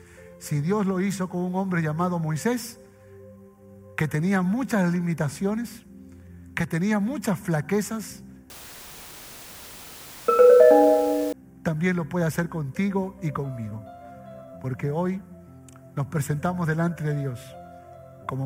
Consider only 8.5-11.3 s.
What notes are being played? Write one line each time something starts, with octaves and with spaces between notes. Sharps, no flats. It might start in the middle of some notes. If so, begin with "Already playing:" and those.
A#4
B4
C#5
D#5
D4